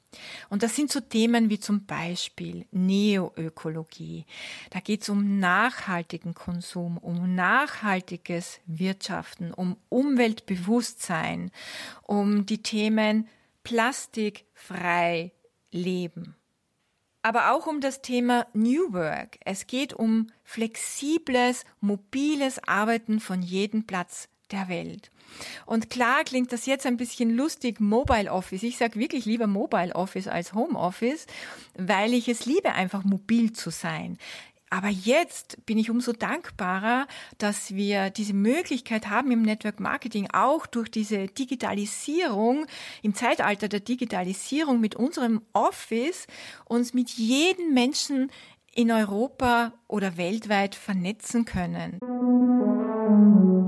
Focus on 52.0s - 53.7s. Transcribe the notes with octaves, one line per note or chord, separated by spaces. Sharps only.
B3
B3
B3
G#3
A3
G#3
F#3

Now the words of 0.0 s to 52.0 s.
Und das sind so Themen wie zum Beispiel Neoökologie. Da geht es um nachhaltigen Konsum, um nachhaltiges Wirtschaften, um Umweltbewusstsein, um die Themen plastikfrei leben. Aber auch um das Thema New Work. Es geht um flexibles, mobiles Arbeiten von jedem Platz der Welt. Und klar klingt das jetzt ein bisschen lustig, Mobile Office. Ich sage wirklich lieber Mobile Office als Home Office, weil ich es liebe, einfach mobil zu sein. Aber jetzt bin ich umso dankbarer, dass wir diese Möglichkeit haben im Network Marketing, auch durch diese Digitalisierung, im Zeitalter der Digitalisierung mit unserem Office, uns mit jedem Menschen in Europa oder weltweit vernetzen können.